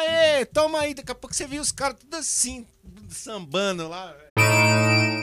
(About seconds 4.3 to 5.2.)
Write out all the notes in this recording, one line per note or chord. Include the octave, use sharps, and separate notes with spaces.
A2 D#4 D7 E7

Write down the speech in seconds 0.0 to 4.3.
aí, toma aí. Daqui a pouco você via os caras tudo assim, sambando lá.